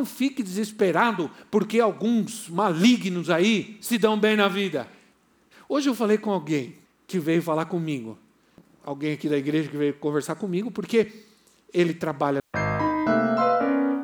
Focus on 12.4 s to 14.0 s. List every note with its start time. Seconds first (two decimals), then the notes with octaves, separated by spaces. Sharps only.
12.54 G#1 D#5 G6 C7
12.79 D#4 B5
13.06 C3 A3 A#3 E5 F#6
13.37 B4 D#5 F5 C6 E6
13.60 B3 C#4 A#4 D5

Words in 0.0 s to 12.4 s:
fique desesperado, porque alguns malignos aí se dão bem na vida. Hoje eu falei com alguém que veio falar comigo, alguém aqui da igreja que veio conversar comigo, porque ele trabalha